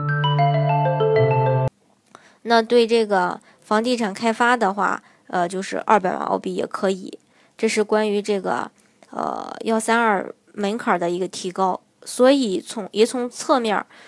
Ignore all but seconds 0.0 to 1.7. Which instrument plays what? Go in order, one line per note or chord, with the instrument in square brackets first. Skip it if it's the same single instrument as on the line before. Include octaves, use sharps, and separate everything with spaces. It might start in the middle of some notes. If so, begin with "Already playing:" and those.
Already playing: [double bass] D3 [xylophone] E6
[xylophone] G6
B5
F5
E5
A5
C5
A4
[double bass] C3 [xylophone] E5
[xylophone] A5
C5